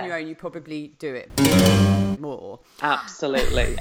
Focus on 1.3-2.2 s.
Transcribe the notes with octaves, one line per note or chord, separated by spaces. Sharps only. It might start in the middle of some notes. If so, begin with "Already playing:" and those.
C#3
D#3
F#2
A#2
G2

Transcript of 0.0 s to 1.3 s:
on your own, you probably do it